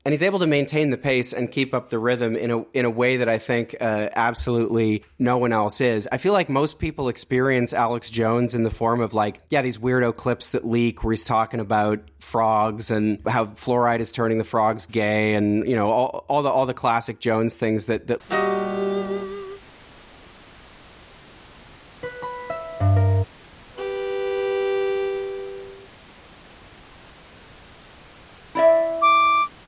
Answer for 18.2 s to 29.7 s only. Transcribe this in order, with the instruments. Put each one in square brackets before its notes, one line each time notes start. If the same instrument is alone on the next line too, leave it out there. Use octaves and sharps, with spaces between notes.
[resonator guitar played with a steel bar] A#2 F#4 D#5 [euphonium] G3 [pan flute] G4
[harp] B4
B5
E5
G2
A#4
[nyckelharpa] G4 B4
[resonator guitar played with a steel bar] E4 D5 E5
[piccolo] D6